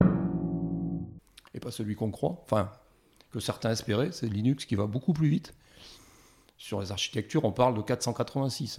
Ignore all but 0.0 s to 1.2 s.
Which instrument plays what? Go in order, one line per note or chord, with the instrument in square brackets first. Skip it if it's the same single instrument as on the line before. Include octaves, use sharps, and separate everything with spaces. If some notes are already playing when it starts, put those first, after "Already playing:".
[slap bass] A#1 F#2 E3 F#3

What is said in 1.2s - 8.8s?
et pas celui qu'on croit. Enfin, que certains espéraient, c'est Linux qui va beaucoup plus vite. Sur les architectures, on parle de 486.